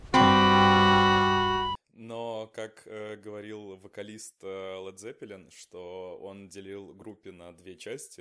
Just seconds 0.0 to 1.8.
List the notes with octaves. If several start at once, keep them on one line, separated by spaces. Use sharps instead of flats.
G2 G3 C4 F#4 B5